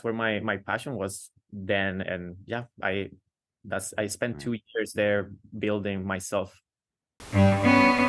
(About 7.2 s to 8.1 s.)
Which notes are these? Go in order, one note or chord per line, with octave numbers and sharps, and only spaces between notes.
G2 G3
B3 C#4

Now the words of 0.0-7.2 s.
where my my passion was then and yeah i that's I spent two years there building myself.